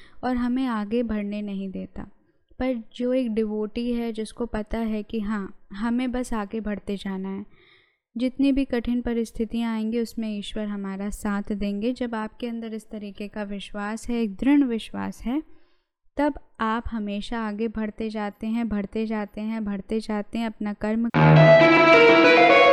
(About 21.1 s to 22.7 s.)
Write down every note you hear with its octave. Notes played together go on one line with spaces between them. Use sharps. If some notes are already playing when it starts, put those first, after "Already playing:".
D#2
E5
E4
E4
A#4
E4
B4
F5
C#5